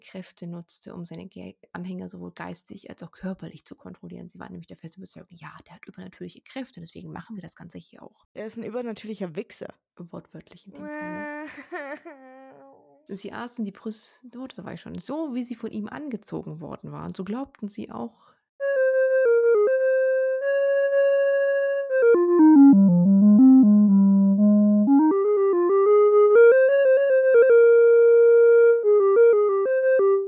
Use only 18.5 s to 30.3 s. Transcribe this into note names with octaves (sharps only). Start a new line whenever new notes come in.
C#5
C5
C5
C5
A#4
A#4
G#4
C5
C5
C#5
C#5
C5
A#4
F4
F4
D#4
C#4
G3
F3
G3
G#3
C4
G#3
G3
G#3
C#4
D#4
G4
G#4
G4
F4
G4
G#4
G#4
G#4
A#4
C5
C#5
C5
C#5
C5
C5
A#4
C5
A#4
G#4
G4
A#4
G#4
G4
C5
C5
G4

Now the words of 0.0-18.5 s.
Kräfte nutzte, um seine Ge Anhänger sowohl geistig als auch körperlich zu kontrollieren. Sie waren nämlich der festen Überzeugung, ja, der hat übernatürliche Kräfte, deswegen machen wir das Ganze hier auch. Er ist ein übernatürlicher Wichser. Wortwörtlich in dem Fall. Sie aßen die Brüste, oh, das war ich schon, so wie sie von ihm angezogen worden waren. So glaubten sie auch,